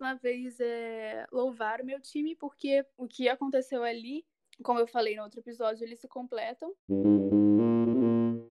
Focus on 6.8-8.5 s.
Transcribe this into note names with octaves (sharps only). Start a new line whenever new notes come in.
G2
G#2
G2
G#2
A#2
A#2
C3
A#2